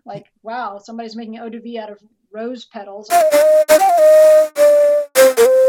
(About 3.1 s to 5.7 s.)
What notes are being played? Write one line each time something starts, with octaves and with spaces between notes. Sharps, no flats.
F5
D#5
D5
D#5
D#5
G5
F5
D#5
D5
C5
A#4
C5